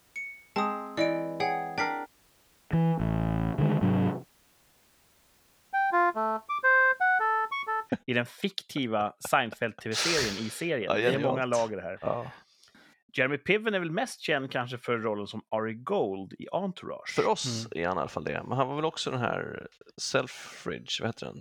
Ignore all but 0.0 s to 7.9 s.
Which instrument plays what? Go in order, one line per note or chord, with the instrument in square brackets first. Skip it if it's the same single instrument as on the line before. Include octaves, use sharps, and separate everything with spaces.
[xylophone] C#7
[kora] G#3 C4 [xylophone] A5 D#6
[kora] E3 [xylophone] D5 D#5 D7
[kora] G#4 [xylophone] C#5 F#5 G5
[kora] D4 A#4 [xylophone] G5 B6 C7
[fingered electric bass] E3
A1
D3 D#3 G#3
G#2 C3 F#3 D4
[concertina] G5
F4
A3
D6
C5
F#5
A4
C#6
A4